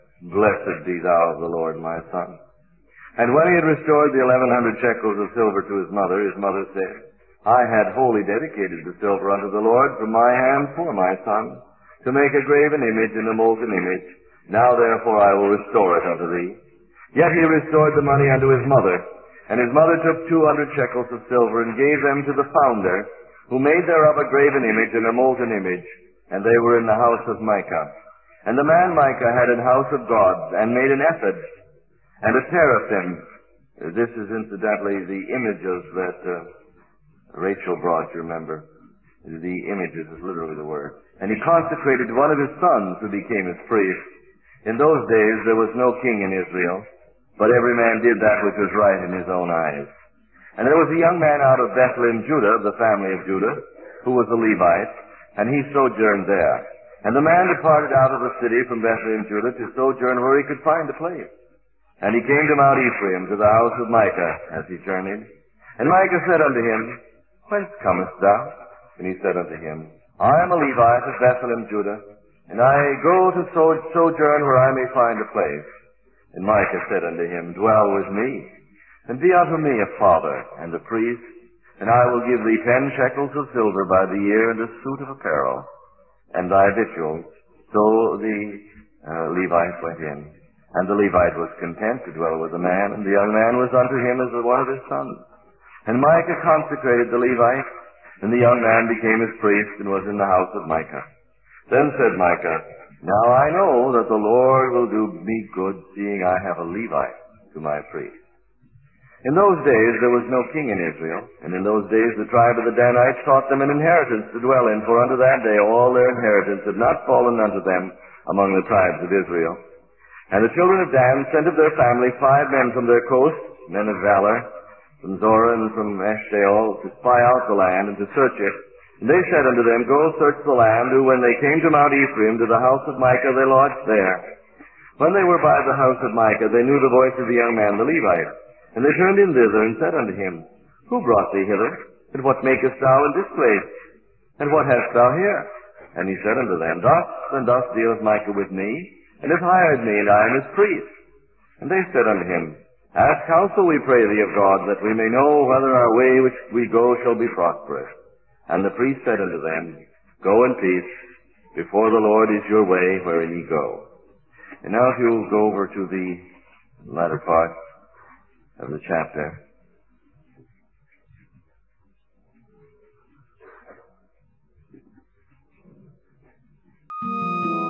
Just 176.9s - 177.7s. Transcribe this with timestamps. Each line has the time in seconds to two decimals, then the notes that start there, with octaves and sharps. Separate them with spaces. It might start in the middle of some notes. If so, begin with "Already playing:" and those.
Already playing: D#6
177.02 G3 A#3
177.22 F3
177.42 G#3 B3 E4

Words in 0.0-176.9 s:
Blessed be thou of the Lord, my son. And when he had restored the eleven hundred shekels of silver to his mother, his mother said, I had wholly dedicated the silver unto the Lord from my hand for my son, to make a graven image and a molten image. Now therefore I will restore it unto thee. Yet he restored the money unto his mother, and his mother took two hundred shekels of silver and gave them to the founder, who made thereof a graven image and a molten image, and they were in the house of Micah. And the man Micah had an house of God, and made an ephod, and a teraphim. This is incidentally the images that uh, Rachel brought, you remember. The images is literally the word. And he consecrated one of his sons who became his priest. In those days there was no king in Israel, but every man did that which was right in his own eyes. And there was a young man out of Bethlehem, Judah, of the family of Judah, who was a Levite, and he sojourned there. And the man departed out of the city from Bethlehem, Judah, to sojourn where he could find a place. And he came to Mount Ephraim, to the house of Micah, as he journeyed. And Micah said unto him, Whence comest thou? And he said unto him, I am a Levite of Bethlehem, Judah, and I go to sojourn where I may find a place. And Micah said unto him, Dwell with me, and be unto me a father and a priest, and I will give thee ten shekels of silver by the year and a suit of apparel, and thy victuals. So the uh, Levite went in. And the Levite was content to dwell with the man, and the young man was unto him as one of his sons. And Micah consecrated the Levite, and the young man became his priest and was in the house of Micah. Then said Micah, Now I know that the Lord will do me good, seeing I have a Levite to my priest. In those days there was no king in Israel, and in those days the tribe of the Danites sought them an inheritance to dwell in, for unto that day all their inheritance had not fallen unto them among the tribes of Israel. And the children of Dan sent of their family five men from their coast, men of valor, from Zorah and from Eshtaol, to spy out the land and to search it. And they said unto them, Go search the land, who when they came to Mount Ephraim, to the house of Micah, they lodged there. When they were by the house of Micah, they knew the voice of the young man, the Levite. And they turned in thither and said unto him, Who brought thee hither? And what makest thou in this place? And what hast thou here? And he said unto them, Thus and thus dealeth Micah with me, and hath hired me, and I am his priest. And they said unto him, Ask counsel, we pray thee, of God, that we may know whether our way which we go shall be prosperous. And the priest said unto them, Go in peace, before the Lord is your way wherein ye go. And now if you'll go over to the latter part of the chapter.